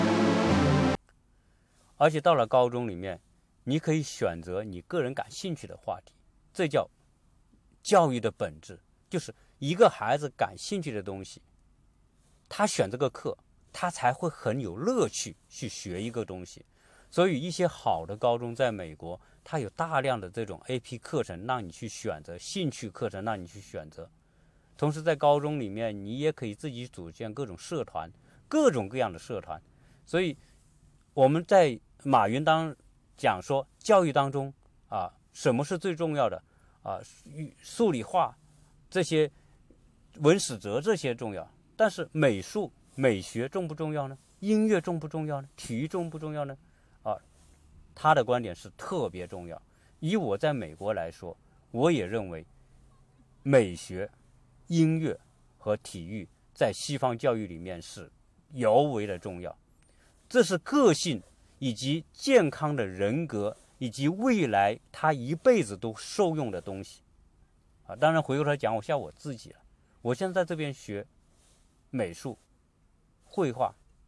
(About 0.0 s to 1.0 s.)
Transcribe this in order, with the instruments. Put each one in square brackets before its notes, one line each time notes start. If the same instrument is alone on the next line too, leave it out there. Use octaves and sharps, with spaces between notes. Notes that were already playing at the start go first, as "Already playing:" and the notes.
Already playing: [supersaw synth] G#2 F3 A3 C#4 E4
F2 D3 G3 C4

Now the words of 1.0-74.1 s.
而且到了高中里面，你可以选择你个人感兴趣的话题，这叫教育的本质，就是一个孩子感兴趣的东西。他选这个课，他才会很有乐趣去学一个东西。所以，一些好的高中在美国，它有大量的这种 AP 课程让你去选择，兴趣课程让你去选择。同时，在高中里面，你也可以自己组建各种社团，各种各样的社团。所以，我们在马云当讲说，教育当中啊，什么是最重要的啊？数理化这些文史哲这些重要。但是美术美学重不重要呢？音乐重不重要呢？体育重不重要呢？啊，他的观点是特别重要。以我在美国来说，我也认为美学、音乐和体育在西方教育里面是尤为的重要。这是个性以及健康的人格以及未来他一辈子都受用的东西。啊，当然回过头来讲，我像我自己了，我现在在这边学。美术、绘画，